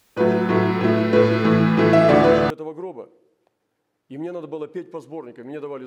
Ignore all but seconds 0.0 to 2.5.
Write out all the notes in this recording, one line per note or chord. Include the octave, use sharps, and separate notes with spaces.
A2 F#3 A3 B4
A2 F#3 A3
A2 A3
A2 A3 B4
A2 E3 A3
A2 E3 A3
E5
D2 D3 A3 D5
B4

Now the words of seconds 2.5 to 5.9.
этого гроба, и мне надо было петь по сборникам. Мне давали